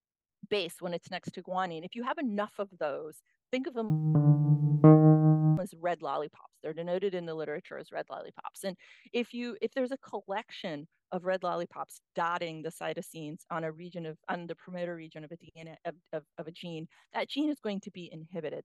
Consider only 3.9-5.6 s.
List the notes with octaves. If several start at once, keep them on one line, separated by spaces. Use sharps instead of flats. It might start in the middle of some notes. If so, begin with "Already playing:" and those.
Already playing: D#3
D3
D#3